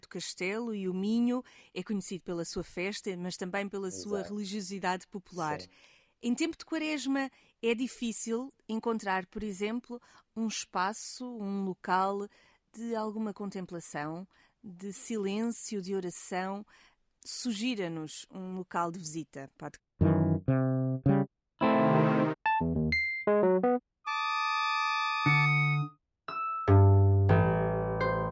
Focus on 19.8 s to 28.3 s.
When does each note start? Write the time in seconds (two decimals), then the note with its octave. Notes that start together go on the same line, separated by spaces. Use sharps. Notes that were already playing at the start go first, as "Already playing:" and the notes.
20.01 F#2 D#3 E3
20.48 C3
21.06 C#3 G3
21.61 C3 D#3 A3 C4 E4
22.46 A5
22.61 E2
22.75 D#2
22.92 C7
23.27 G#3
23.43 F#3
23.63 B3
24.07 A5 D6 D#6
25.26 D3 C#7
26.28 E6
26.67 G2
27.29 A1
28.00 C5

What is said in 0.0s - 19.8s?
do Castelo e o Minho é conhecido pela sua festa, mas também pela Exato. sua religiosidade popular. Sim. Em tempo de quaresma é difícil encontrar, por exemplo, um espaço, um local de alguma contemplação, de silêncio, de oração, Sugira-nos um local de visita, Padre